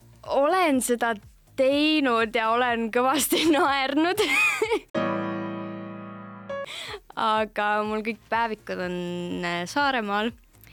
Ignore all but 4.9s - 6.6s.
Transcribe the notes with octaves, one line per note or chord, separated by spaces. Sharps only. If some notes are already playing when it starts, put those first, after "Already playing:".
A2 E3 G3 B3 C#5 D#5
C#5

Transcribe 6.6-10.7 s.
aga mul kõik päevikud on äh, Saaremaal